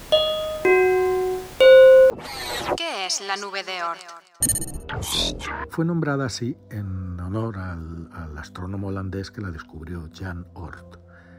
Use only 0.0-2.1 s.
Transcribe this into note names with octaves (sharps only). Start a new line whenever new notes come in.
D#5
F#4
C5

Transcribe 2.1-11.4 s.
¿Qué es la nube de Oort? Fue nombrada así en honor al, astrónomo holandés que la descubrió, Jan Oort.